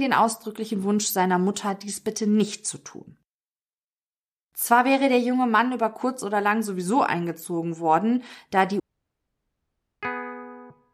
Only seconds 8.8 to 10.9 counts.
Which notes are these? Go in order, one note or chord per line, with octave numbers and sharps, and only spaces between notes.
B3 G#4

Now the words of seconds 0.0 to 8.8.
den ausdrücklichen Wunsch seiner Mutter, dies bitte nicht zu tun. Zwar wäre der junge Mann über kurz oder lang sowieso eingezogen worden, da die